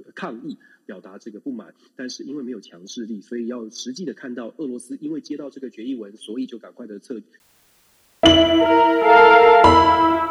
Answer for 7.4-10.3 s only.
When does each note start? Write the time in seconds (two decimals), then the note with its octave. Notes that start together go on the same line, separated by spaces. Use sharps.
8.23 E4 F#7
8.61 A#4
9.03 A4 A#4 F5
9.64 E4 B5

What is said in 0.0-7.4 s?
抗议表达这个不满，但是因为没有强制力，所以要实际的看到俄罗斯因为接到这个决议文，所以就赶快的撤